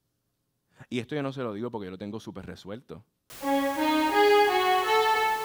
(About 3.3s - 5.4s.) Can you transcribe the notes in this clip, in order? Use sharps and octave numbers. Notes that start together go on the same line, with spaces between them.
C#4
D#4
G#4
F#4
A4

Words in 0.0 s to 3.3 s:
Y esto yo no se lo digo porque yo lo tengo súper resuelto.